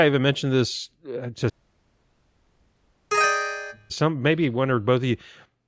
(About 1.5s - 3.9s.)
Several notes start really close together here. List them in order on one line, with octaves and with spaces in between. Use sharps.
G#4 A#5 D#5 G5 D5